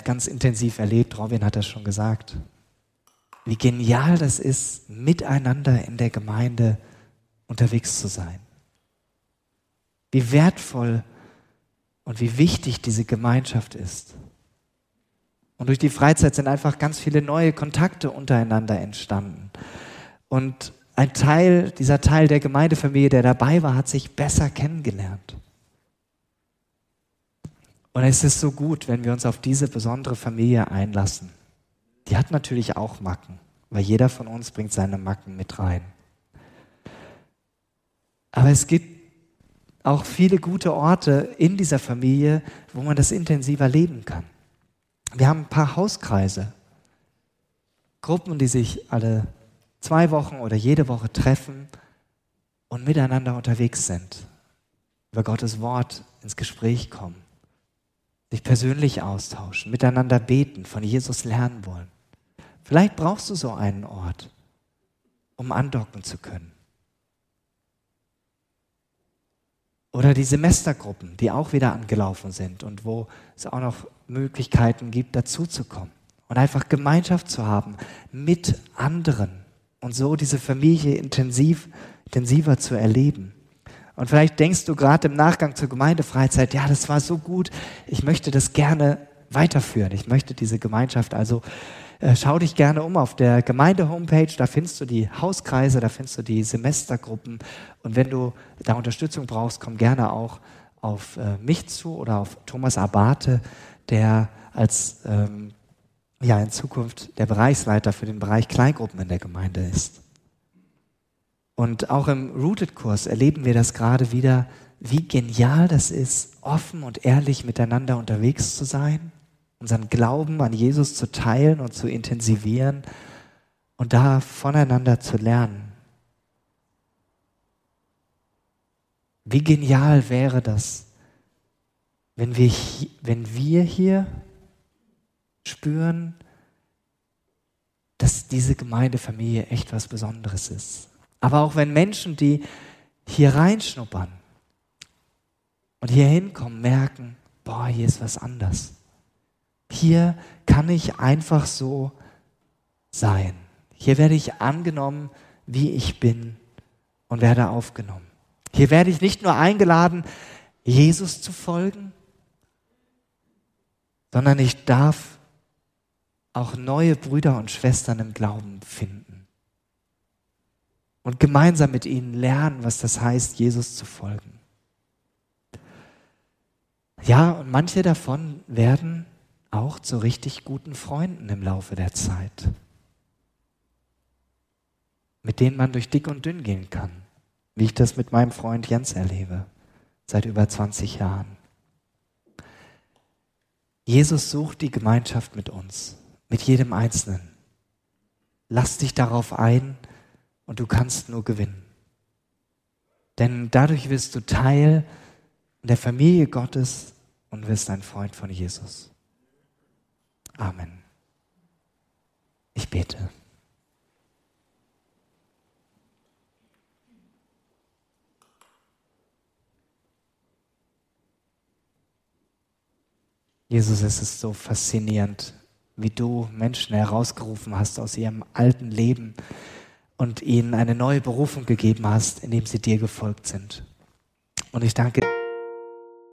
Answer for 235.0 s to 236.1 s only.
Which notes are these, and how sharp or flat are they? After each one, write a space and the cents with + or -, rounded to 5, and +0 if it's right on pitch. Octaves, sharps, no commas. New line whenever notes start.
F4 +0 A#4 +0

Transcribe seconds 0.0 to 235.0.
ganz intensiv erlebt. Robin hat das schon gesagt. Wie genial das ist, miteinander in der Gemeinde unterwegs zu sein. Wie wertvoll und wie wichtig diese Gemeinschaft ist. Und durch die Freizeit sind einfach ganz viele neue Kontakte untereinander entstanden. Und ein Teil, dieser Teil der Gemeindefamilie, der dabei war, hat sich besser kennengelernt. Und es ist so gut, wenn wir uns auf diese besondere Familie einlassen. Die hat natürlich auch Macken, weil jeder von uns bringt seine Macken mit rein. Aber es gibt auch viele gute Orte in dieser Familie, wo man das intensiver leben kann. Wir haben ein paar Hauskreise, Gruppen, die sich alle zwei Wochen oder jede Woche treffen und miteinander unterwegs sind, über Gottes Wort ins Gespräch kommen, sich persönlich austauschen, miteinander beten, von Jesus lernen wollen. Vielleicht brauchst du so einen Ort, um andocken zu können. Oder die Semestergruppen, die auch wieder angelaufen sind und wo es auch noch Möglichkeiten gibt, dazuzukommen. Und einfach Gemeinschaft zu haben mit anderen und so diese Familie intensiv, intensiver zu erleben. Und vielleicht denkst du gerade im Nachgang zur Gemeindefreizeit, ja, das war so gut, ich möchte das gerne weiterführen. Ich möchte diese Gemeinschaft also schau dich gerne um auf der Gemeinde-Homepage, da findest du die Hauskreise, da findest du die Semestergruppen. Und wenn du da Unterstützung brauchst, komm gerne auch auf äh, mich zu oder auf Thomas Abate, der als ähm, ja, in Zukunft der Bereichsleiter für den Bereich Kleingruppen in der Gemeinde ist. Und auch im Rooted-Kurs erleben wir das gerade wieder, wie genial das ist, offen und ehrlich miteinander unterwegs zu sein unseren Glauben an Jesus zu teilen und zu intensivieren und da voneinander zu lernen. Wie genial wäre das, wenn wir, wenn wir hier spüren, dass diese Gemeindefamilie echt was Besonderes ist. Aber auch wenn Menschen, die hier reinschnuppern und hier hinkommen, merken, boah, hier ist was anders. Hier kann ich einfach so sein. Hier werde ich angenommen, wie ich bin und werde aufgenommen. Hier werde ich nicht nur eingeladen, Jesus zu folgen, sondern ich darf auch neue Brüder und Schwestern im Glauben finden und gemeinsam mit ihnen lernen, was das heißt, Jesus zu folgen. Ja, und manche davon werden auch zu richtig guten Freunden im Laufe der Zeit, mit denen man durch dick und dünn gehen kann, wie ich das mit meinem Freund Jens erlebe, seit über 20 Jahren. Jesus sucht die Gemeinschaft mit uns, mit jedem Einzelnen. Lass dich darauf ein und du kannst nur gewinnen. Denn dadurch wirst du Teil der Familie Gottes und wirst ein Freund von Jesus. Amen. Ich bete. Jesus, es ist so faszinierend, wie du Menschen herausgerufen hast aus ihrem alten Leben und ihnen eine neue Berufung gegeben hast, indem sie dir gefolgt sind. Und ich danke